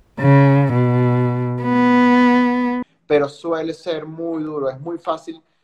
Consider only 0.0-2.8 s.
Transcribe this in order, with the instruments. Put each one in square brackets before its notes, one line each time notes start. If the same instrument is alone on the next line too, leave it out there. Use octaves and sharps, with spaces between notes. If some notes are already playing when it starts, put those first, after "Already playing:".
[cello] C#3
B2
B3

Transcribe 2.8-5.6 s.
pero suele ser muy duro, es muy fácil.